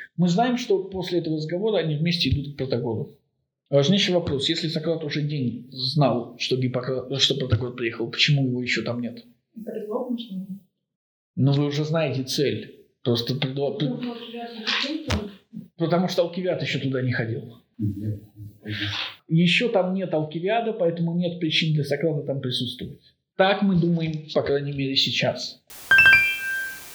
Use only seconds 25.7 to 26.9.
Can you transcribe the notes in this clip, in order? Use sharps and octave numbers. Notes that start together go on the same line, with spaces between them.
G6
E7
G6
D7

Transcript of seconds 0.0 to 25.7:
Мы знаем, что после этого разговора они вместе идут к Протагору. Важнейший вопрос. Если Сократ уже день знал, что, Гиппократ, что Протагор приехал, почему его еще там нет? Предлог, может, Ну, вы уже знаете цель. Просто предлог... Потому что Алкивиад еще туда не ходил. Еще там нет Алкивиада, поэтому нет причин для Сократа там присутствовать. Так мы думаем, по крайней мере, сейчас.